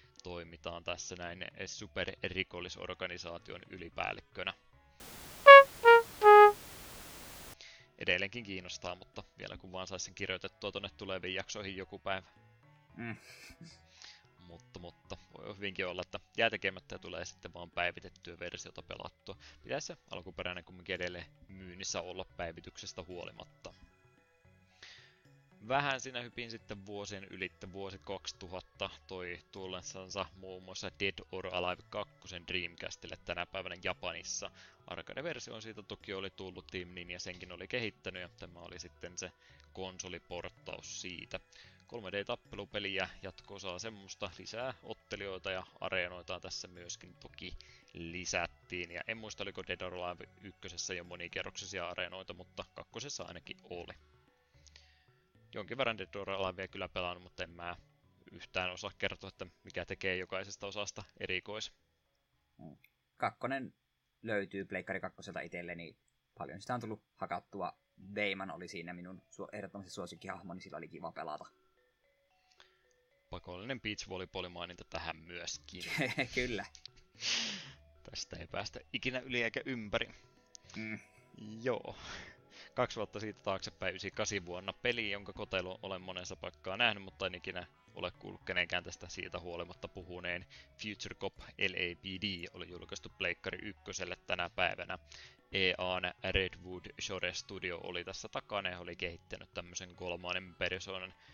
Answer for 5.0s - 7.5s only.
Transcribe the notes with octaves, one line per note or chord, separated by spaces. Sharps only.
C#5
A#4
G#4